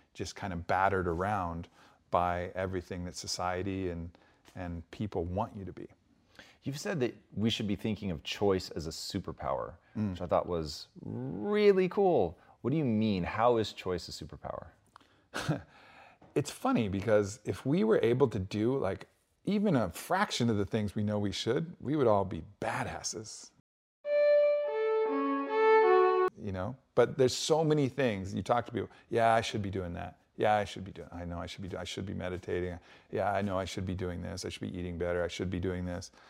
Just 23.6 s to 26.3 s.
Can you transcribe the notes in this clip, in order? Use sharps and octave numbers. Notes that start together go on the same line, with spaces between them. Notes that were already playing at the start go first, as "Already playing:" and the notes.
D5
A4
C#4
A4
F#4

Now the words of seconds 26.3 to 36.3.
you know? But there's so many things. You talk to people, yeah, I should be doing that. Yeah, I should be doing. I know I should be. I should be meditating. Yeah, I know I should be doing this. I should be eating better. I should be doing this.